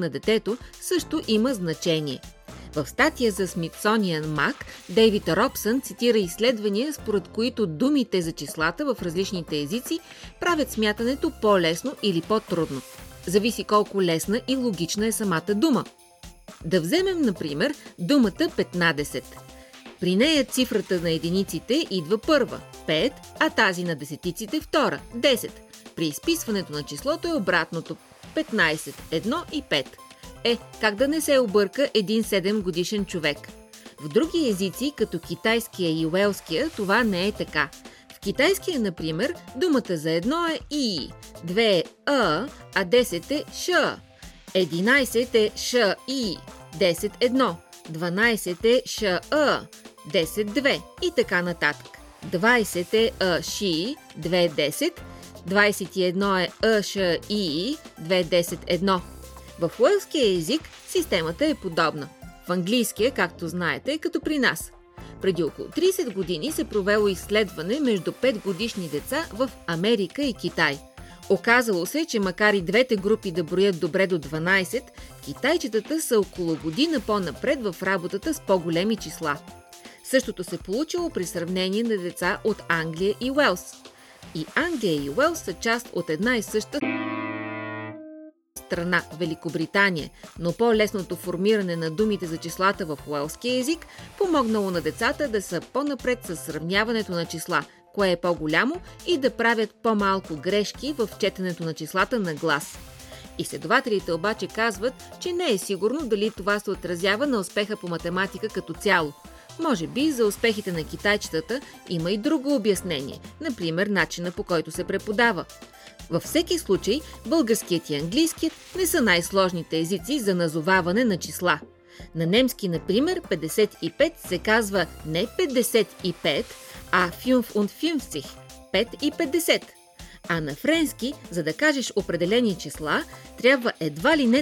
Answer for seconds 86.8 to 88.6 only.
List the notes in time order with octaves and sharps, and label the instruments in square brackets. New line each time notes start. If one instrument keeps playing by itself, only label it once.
[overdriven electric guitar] A2 [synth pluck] C4 [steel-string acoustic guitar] D#4 [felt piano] E4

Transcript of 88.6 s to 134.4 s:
страна– Великобритания, но по-лесното формиране на думите за числата в уелския език помогнало на децата да са по-напред с сравняването на числа, кое е по-голямо и да правят по-малко грешки в четенето на числата на глас. Изследователите обаче казват, че не е сигурно дали това се отразява на успеха по математика като цяло. Може би за успехите на китайчетата има и друго обяснение, например начина по който се преподава. Във всеки случай, българският и английският не са най-сложните езици за назоваване на числа. На немски, например, 55 се казва не 55, а 5 und 50, 5 и 50. А на френски, за да кажеш определени числа, трябва едва ли не